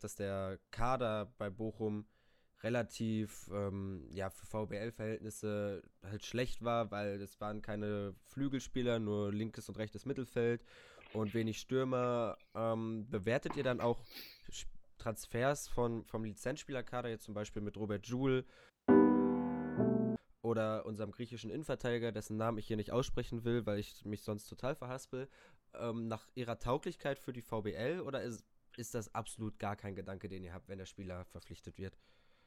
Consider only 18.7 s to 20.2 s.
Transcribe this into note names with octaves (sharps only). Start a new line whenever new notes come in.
D#2 D#3 G3 B3
C2 B2 A3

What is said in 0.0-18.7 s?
dass der Kader bei Bochum relativ, ähm, ja, für VBL-Verhältnisse halt schlecht war, weil es waren keine Flügelspieler, nur linkes und rechtes Mittelfeld und wenig Stürmer. Ähm, bewertet ihr dann auch Transfers von, vom Lizenzspielerkader, jetzt zum Beispiel mit Robert Joule